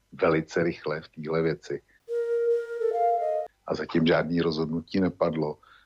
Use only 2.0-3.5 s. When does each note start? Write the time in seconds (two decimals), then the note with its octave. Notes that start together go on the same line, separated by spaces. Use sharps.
2.09 A#4
2.50 A#4
2.80 A4
2.93 F5
3.20 D#5